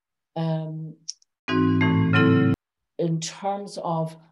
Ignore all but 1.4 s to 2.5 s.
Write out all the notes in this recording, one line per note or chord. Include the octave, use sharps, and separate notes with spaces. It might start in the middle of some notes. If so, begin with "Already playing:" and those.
G#2 E3 C4 D#4 F#4
A2 E3 A3
C#3 F#3 C4 E4 A4